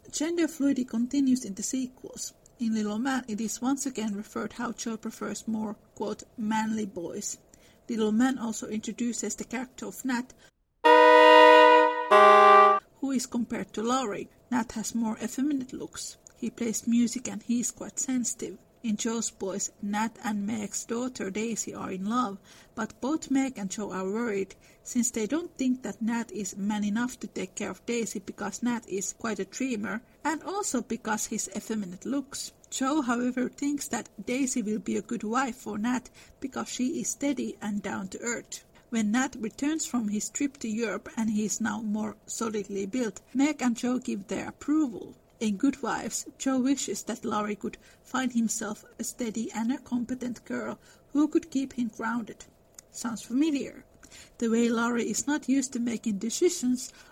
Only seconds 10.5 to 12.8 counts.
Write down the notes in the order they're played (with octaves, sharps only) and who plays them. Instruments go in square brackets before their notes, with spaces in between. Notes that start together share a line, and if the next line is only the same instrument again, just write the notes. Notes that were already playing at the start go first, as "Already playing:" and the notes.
[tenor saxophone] D#4 [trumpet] B4
[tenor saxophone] G#3 [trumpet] G4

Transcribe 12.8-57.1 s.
who is compared to Laurie. Nat has more effeminate looks. He plays music and he is quite sensitive. In Jo's boys, Nat and Meg's daughter Daisy are in love, but both Meg and Jo are worried since they don't think that Nat is man enough to take care of Daisy because Nat is quite a dreamer and also because his effeminate looks. Jo, however, thinks that Daisy will be a good wife for Nat because she is steady and down to earth. When Nat returns from his trip to Europe and he is now more solidly built, Meg and Jo give their approval. In Good Wives, Jo wishes that Laurie could find himself a steady and a competent girl who could keep him grounded. Sounds familiar. The way Laurie is not used to making decisions